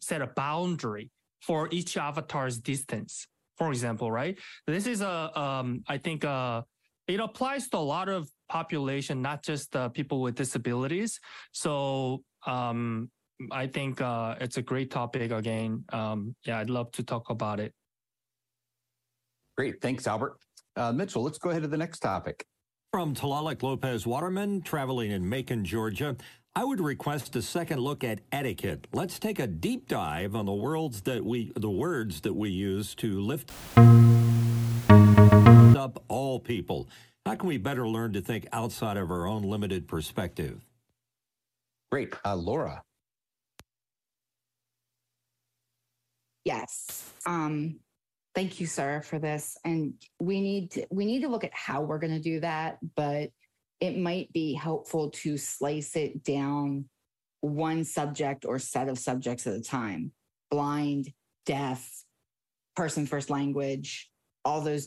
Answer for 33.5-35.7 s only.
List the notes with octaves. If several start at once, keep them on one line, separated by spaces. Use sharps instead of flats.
A#2
G#2
G#2
G#2
A#2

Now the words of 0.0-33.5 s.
set a boundary for each avatar's distance. For example, right? This is a, um, I think, uh, it applies to a lot of population, not just uh, people with disabilities. So um, I think uh, it's a great topic. Again, um, yeah, I'd love to talk about it. Great, thanks, Albert. Uh, Mitchell, let's go ahead to the next topic. From Tlaloc Lopez Waterman, traveling in Macon, Georgia, I would request a second look at etiquette. Let's take a deep dive on the words that we the words that we use to lift